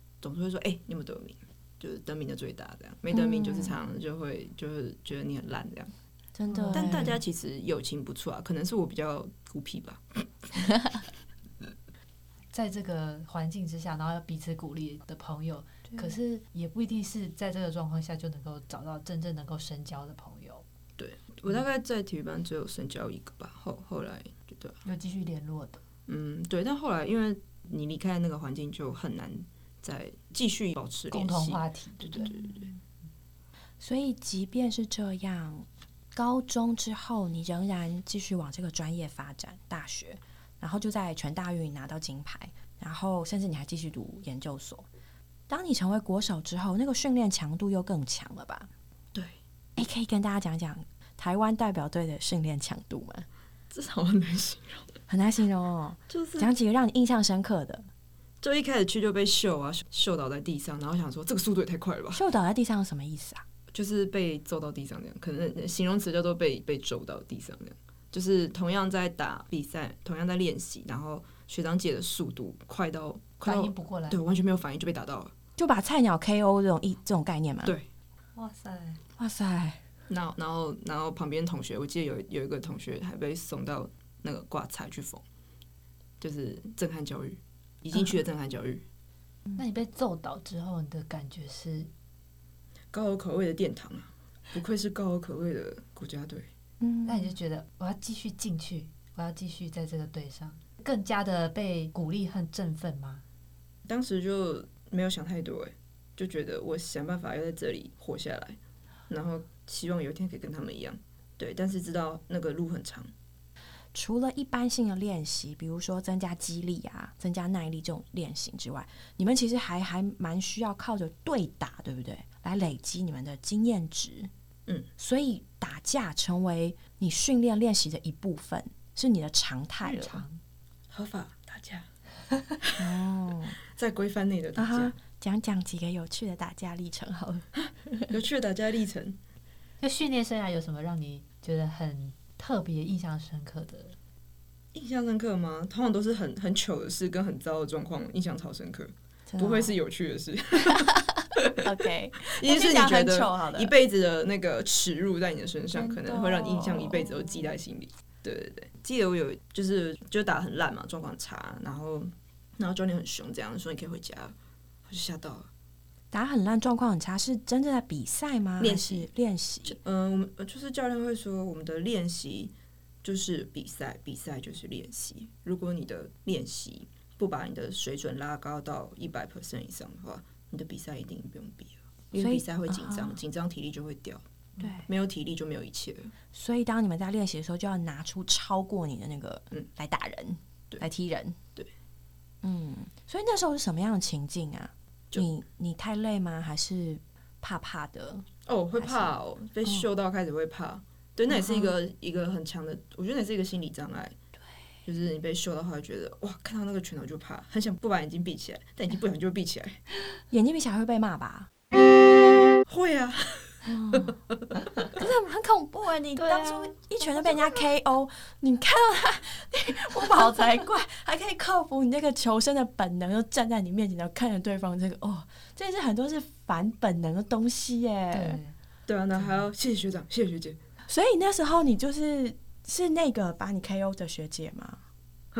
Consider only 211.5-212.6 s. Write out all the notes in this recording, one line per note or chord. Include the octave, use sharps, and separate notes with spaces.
C4 G4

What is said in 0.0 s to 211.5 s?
总是会说：“哎，你有没有得名？就是得名的最大，这样没得名就是常常就会就是觉得你很烂这样。”真的，但大家其实友情不错啊，可能是我比较孤僻吧。在这个环境之下，然后要彼此鼓励的朋友，可是也不一定是在这个状况下就能够找到真正能够深交的朋友。对我大概在体育班只有深交一个吧，后后来觉得有继续联络的。嗯，对，但后来因为你离开那个环境，就很难再继续保持共同话题。对对对对对。所以即便是这样，高中之后你仍然继续往这个专业发展，大学。然后就在全大运拿到金牌，然后甚至你还继续读研究所。当你成为国手之后，那个训练强度又更强了吧？对，你可以跟大家讲讲台湾代表队的训练强度吗？这好难形容，很难形容哦。就是讲几个让你印象深刻的。就一开始去就被秀啊，秀倒在地上，然后想说这个速度也太快了吧？秀倒在地上什么意思啊？就是被揍到地上那样，可能形容词叫做被被揍到地上那样。就是同样在打比赛，同样在练习，然后学长姐的速度快到反应不过来，对，完全没有反应就被打到了，就把菜鸟 KO 这种一这种概念嘛。对，哇塞，哇塞，然后然后然后旁边同学，我记得有有一个同学还被送到那个挂彩去缝，就是震撼教育，已经去了震撼教育。那你被揍倒之后，你的感觉是高有可畏的殿堂啊！不愧是高有可畏的国家队。嗯，那你就觉得我要继续进去，我要继续在这个队上，更加的被鼓励和振奋吗？当时就没有想太多，哎，就觉得我想办法要在这里活下来，然后希望有一天可以跟他们一样，对。但是知道那个路很长，除了一般性的练习，比如说增加肌力啊、增加耐力这种练习之外，你们其实还还蛮需要靠着对打，对不对？来累积你们的经验值。嗯，所以打架成为你训练练习的一部分，是你的常态了。合法打架哦，在规范内的打架，讲讲几个有趣的打架历程好了。有趣的打架历程，就训练生涯有什么让你觉得很特别、印象深刻的？印象深刻吗？通常都是很很糗的事跟很糟的状况，印象超深刻，不会是有趣的事。OK，一定是你觉得一辈子的那个耻辱在你的身上，可能会让你印象一辈子都记在心里。对对对，记得我有就是就打很烂嘛，状况差，然后然后教练很凶，这样说你可以回家，我就吓到了。打很烂，状况很差，是真正在比赛吗？练习练习。嗯，我们就是教练会说，我们的练习就是比赛，比赛就是练习。如果你的练习 不把你的水准拉高到一百 percent 以上的话。你的比赛一定不用比了，因为比赛会紧张，紧张体力就会掉。对，没有体力就没有一切。所以当你们在练习的时候，就要拿出超过你的那个，嗯，来打人，来踢人。对，嗯，所以那时候是什么样的情境啊？你你太累吗？还是怕怕的？哦，会怕哦，被秀到开始会怕。对，那也是一个一个很强的，我觉得也是一个心理障碍。就是你被秀的话，觉得哇，看到那个拳头就怕，很想不把眼睛闭起来，但眼睛不小心就会闭起来。眼睛闭起来会被骂吧？